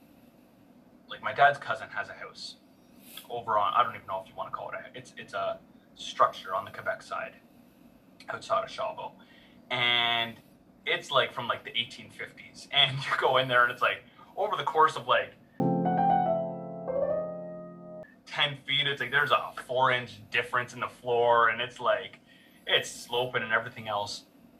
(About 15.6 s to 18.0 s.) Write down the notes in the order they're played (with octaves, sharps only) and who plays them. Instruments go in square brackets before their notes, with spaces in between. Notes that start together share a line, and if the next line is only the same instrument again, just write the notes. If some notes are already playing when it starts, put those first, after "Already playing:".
Already playing: [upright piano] C#3 F3 A3 C4 G5
F#5
G5
F#5
E5
C5
C#5
D5
D#5